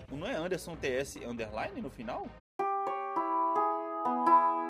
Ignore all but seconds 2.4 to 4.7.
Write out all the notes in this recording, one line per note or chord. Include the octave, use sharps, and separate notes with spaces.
G4
C#5
E4
G#4
B3
E4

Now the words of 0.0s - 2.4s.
Não é Anderson TS underline no final?